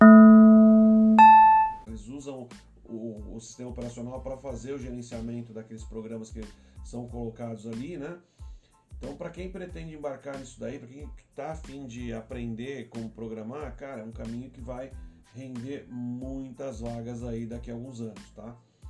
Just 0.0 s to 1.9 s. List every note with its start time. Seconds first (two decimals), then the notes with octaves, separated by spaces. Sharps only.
0.01 A3
1.19 A5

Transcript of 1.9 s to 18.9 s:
eles usam o, o sistema operacional para fazer o gerenciamento daqueles programas que são colocados ali, né? Então, para quem pretende embarcar nisso daí, para quem está afim de aprender como programar, cara, é um caminho que vai render muitas vagas aí daqui a alguns anos, tá?